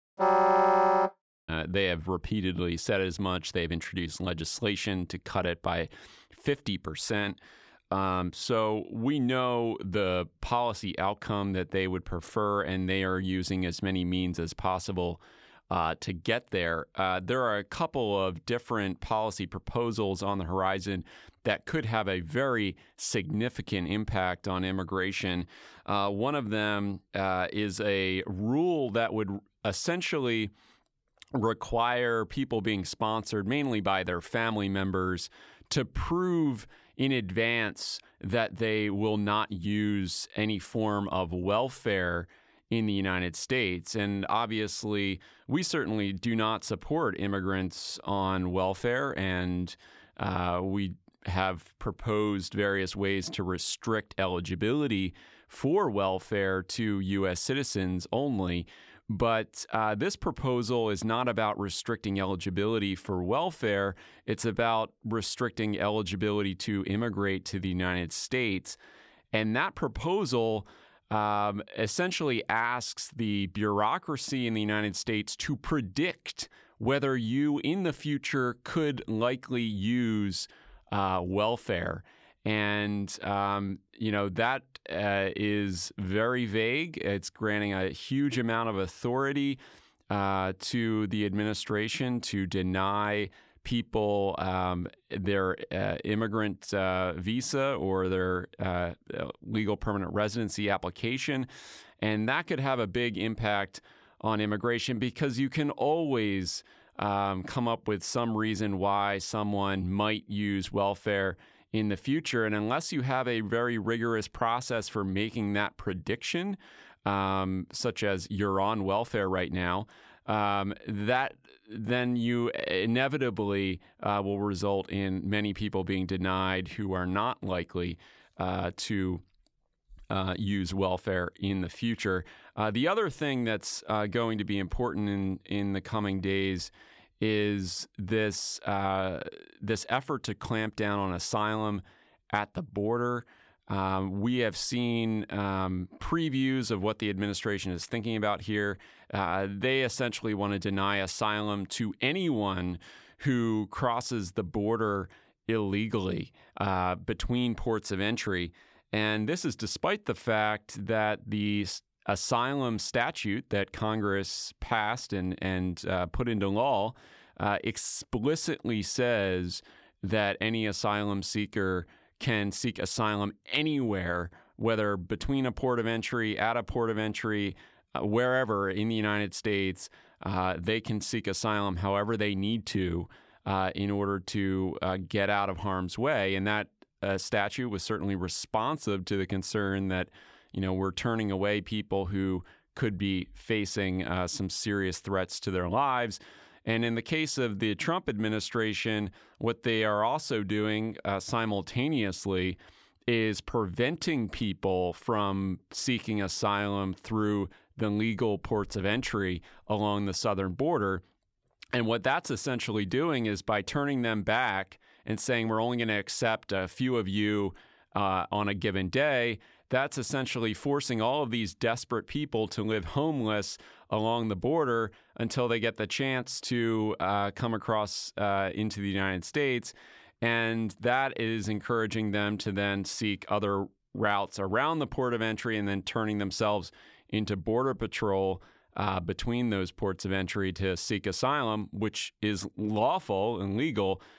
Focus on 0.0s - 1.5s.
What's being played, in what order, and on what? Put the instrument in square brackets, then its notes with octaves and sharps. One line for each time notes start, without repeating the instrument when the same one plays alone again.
[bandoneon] F#3 G3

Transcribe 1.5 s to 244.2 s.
Uh, they have repeatedly said as much. They've introduced legislation to cut it by 50%. Um, so we know the policy outcome that they would prefer, and they are using as many means as possible uh, to get there. Uh, there are a couple of different policy proposals on the horizon that could have a very significant impact on immigration. Uh, one of them uh, is a rule that would essentially require people being sponsored mainly by their family members to prove in advance that they will not use any form of welfare in the United States. And obviously, we certainly do not support immigrants on welfare, and uh, we have proposed various ways to restrict eligibility for welfare to U.S. citizens only. But uh, this proposal is not about restricting eligibility for welfare. It's about restricting eligibility to immigrate to the United States. And that proposal um, essentially asks the bureaucracy in the United States to predict whether you in the future could likely use uh, welfare. And, um, you know, that uh, is very vague. It's granting a huge amount of authority uh, to the administration to deny people um, their uh, immigrant uh, visa or their uh, legal permanent residency application. And that could have a big impact on immigration because you can always um, come up with some reason why someone might use welfare in the future. And unless you have a very rigorous process for making that prediction, um, such as you're on welfare right now, um, that then you inevitably uh, will result in many people being denied who are not likely uh, to uh, use welfare in the future. Uh, the other thing that's uh, going to be important in in the coming days is this uh, this effort to clamp down on asylum at the border. Um, we have seen um, previews of what the administration is thinking about here. Uh, they essentially want to deny asylum to anyone who crosses the border illegally uh, between ports of entry. And this is despite the fact that the asylum statute that Congress passed and, and uh, put into law uh, explicitly says that any asylum seeker can seek asylum anywhere, whether between a port of entry, at a port of entry, uh, wherever in the United States. Uh, they can seek asylum however they need to uh, in order to uh, get out of harm's way. And that uh, statute was certainly responsive to the concern that, you know, we're turning away people who could be facing uh, some serious threats to their lives. And in the case of the Trump administration, what they are also doing uh, simultaneously is preventing people from seeking asylum through the legal ports of entry along the southern border. And what that's essentially doing is by turning them back and saying we're only going to accept a few of you uh, on a given day, that's essentially forcing all of these desperate people to live homeless along the border until they get the chance to uh, come across uh, into the United States. And that is encouraging them to then seek other routes around the port of entry and then turning themselves into Border Patrol. Uh, between those ports of entry to seek asylum, which is lawful and legal,